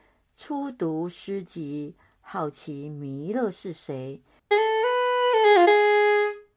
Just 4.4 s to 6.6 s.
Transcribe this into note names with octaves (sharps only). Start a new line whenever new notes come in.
G#4
A4
B4
A4
G#4
F4
G#4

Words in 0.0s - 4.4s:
初读诗集，好奇弥勒是谁，